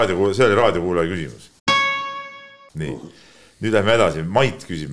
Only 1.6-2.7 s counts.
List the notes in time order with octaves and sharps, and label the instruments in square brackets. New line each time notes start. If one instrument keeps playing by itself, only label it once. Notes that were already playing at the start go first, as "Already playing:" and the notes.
[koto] C#5